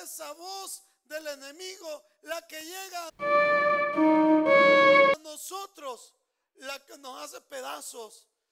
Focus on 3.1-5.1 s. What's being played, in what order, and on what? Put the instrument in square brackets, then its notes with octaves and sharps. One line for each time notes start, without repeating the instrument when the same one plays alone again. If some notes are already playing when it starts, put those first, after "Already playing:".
[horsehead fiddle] D5
D#4
C#5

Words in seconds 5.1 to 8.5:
a nosotros, la que nos hace pedazos,